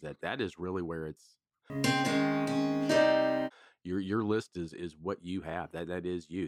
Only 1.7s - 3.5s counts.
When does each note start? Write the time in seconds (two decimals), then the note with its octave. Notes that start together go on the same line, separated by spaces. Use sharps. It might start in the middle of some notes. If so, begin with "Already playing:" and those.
Already playing: C#3 G#3
1.84 C4
2.05 D#3 G#3 C4 C#4
2.47 C#4
2.89 C3 G3 C4 D#4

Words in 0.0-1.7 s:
That that is really where it's